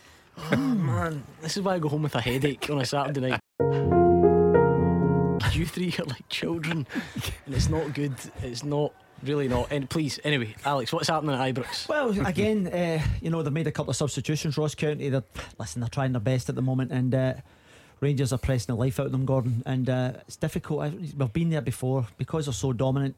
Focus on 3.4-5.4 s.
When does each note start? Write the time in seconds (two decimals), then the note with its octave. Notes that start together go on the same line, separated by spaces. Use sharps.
3.60 C#3 A#4
3.84 F2
3.91 F4
4.07 F2
4.23 G#4
4.30 F2
4.54 C#3 A#4
4.78 F2
5.01 C#3